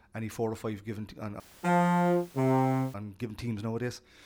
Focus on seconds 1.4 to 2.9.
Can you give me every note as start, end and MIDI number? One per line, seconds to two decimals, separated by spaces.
1.63 2.18 53
2.36 2.84 48